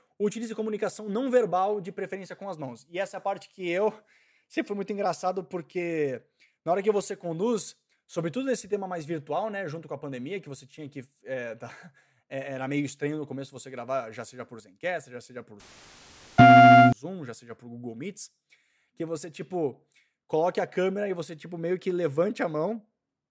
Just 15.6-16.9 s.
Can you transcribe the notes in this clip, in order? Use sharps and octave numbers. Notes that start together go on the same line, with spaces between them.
B2 C4 F5